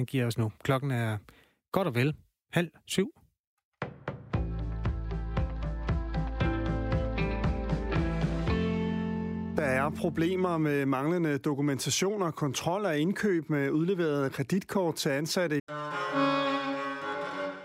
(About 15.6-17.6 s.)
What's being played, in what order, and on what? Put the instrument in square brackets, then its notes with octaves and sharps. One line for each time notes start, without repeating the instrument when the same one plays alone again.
[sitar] D3
C#3 F3
[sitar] D3 [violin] C#4
[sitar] C#3
C#3
G#2
F#2
F2
F#2